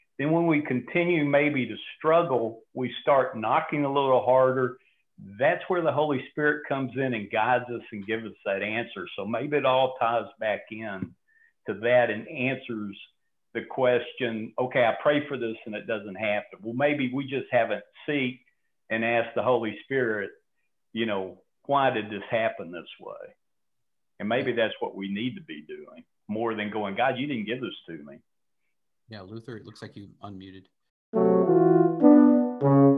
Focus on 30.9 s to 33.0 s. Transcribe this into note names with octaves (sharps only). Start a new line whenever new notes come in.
C3 F#3 A3
E3 F4 F#4
B3 D4
C#3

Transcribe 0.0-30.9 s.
Then when we continue maybe to struggle, we start knocking a little harder. That's where the Holy Spirit comes in and guides us and gives us that answer. So maybe it all ties back in to that and answers the question, okay, I pray for this and it doesn't happen. Well, maybe we just haven't seeked and ask the Holy Spirit, you know, why did this happen this way? And maybe that's what we need to be doing more than going, God, you didn't give this to me. Yeah, Luther, it looks like you unmuted.